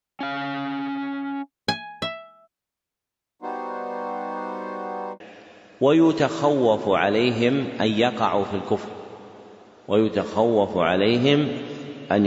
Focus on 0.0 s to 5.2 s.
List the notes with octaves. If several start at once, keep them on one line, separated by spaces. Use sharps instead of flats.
C#4 F5
G#5
E5
G3 B3 D#4 F#4 C5